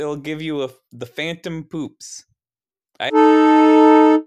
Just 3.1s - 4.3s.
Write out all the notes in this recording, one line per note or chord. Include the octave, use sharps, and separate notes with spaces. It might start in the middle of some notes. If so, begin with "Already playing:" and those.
D#4 A4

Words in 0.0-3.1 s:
it'll give you a the phantom poops. I